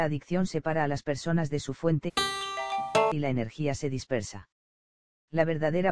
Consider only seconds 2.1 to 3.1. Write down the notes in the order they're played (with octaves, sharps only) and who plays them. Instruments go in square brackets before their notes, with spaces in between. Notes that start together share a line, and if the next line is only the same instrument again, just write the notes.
[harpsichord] G4
[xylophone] D6 F7 G7
E5 G5 A#5
G5 D6
[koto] A3 [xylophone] D5 A#5 C7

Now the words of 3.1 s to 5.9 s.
y la energía se dispersa. La verdadera